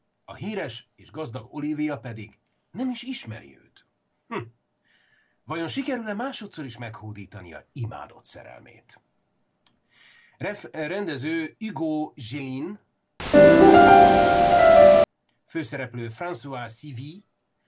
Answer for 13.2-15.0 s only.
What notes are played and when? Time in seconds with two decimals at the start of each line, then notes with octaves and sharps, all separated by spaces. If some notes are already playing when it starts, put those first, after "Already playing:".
13.34 E3 G3 C4 D4
13.47 E4
13.61 G4
13.68 G5
13.74 F5
13.87 G5
14.14 F5
14.51 F5
14.59 E5
14.76 D5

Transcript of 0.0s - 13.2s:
a híres és gazdag Olivia pedig nem is ismeri őt. Hm. Vajon sikerül-e másodszor is meghódítania imádott szerelmét? Ref, rendező Hugo Gélin,